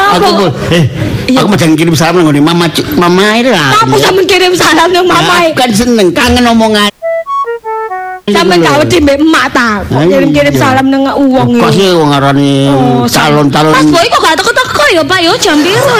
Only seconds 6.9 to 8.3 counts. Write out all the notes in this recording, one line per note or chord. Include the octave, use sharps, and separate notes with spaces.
E5
C#6
A#4
A4
F#4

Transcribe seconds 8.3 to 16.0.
Lho. gak wedi mbek emak ta. Ayo, Kirim-kirim iya. salam nang uwong Kok iki. sih wong ngarani Oh, calon-calon Mas Boy kok gak teko-teko ya Pak yo jam biru